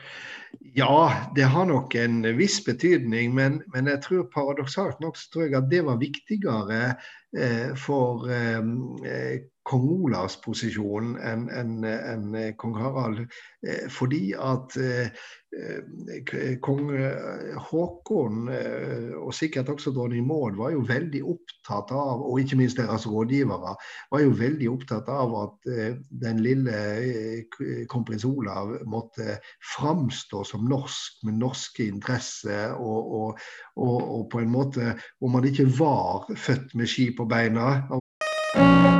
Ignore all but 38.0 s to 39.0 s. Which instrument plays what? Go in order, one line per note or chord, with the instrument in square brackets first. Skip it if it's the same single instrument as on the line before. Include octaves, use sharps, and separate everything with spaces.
[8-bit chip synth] D#5
[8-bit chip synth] B1 [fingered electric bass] F3 A#3 [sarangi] C#4